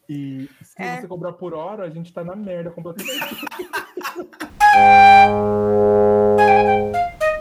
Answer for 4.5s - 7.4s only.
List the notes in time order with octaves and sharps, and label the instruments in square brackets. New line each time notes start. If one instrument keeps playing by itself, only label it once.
[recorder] G#5
[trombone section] G#2 [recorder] G5
[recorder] G#5
G5
G#5
G5
F5
D#5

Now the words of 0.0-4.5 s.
E se É. você cobrar por hora, a gente tá na merda completamente.